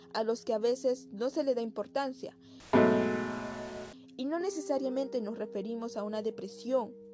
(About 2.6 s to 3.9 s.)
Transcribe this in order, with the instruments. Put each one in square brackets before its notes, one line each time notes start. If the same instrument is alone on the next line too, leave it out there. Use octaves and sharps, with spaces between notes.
[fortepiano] G#2 B2 F#3 A3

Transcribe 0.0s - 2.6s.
a los que a veces no se le da importancia